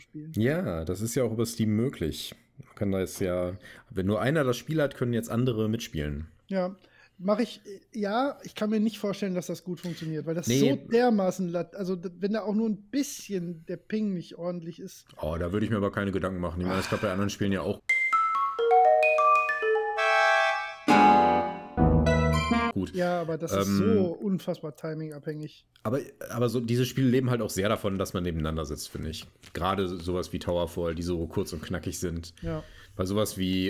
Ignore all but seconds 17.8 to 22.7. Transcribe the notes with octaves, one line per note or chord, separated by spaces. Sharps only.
C7
E6
C#6
A#4
F#5
D#5
D#7
D6
D#7
A6
A4
G#5
E5 G5 G#5 C#6 D6 E6
F2 E3 G3 G#3 B3 D4
G#1 D#2 E3 B3
B4 E5 B6
C6 D7
A#3